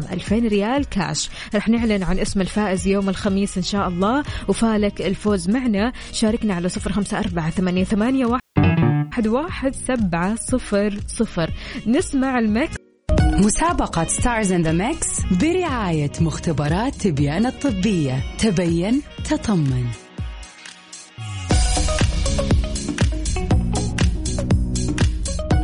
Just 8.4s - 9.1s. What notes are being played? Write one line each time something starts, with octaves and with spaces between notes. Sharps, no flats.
G2 D3
F#2 E3
E3
A#2 D3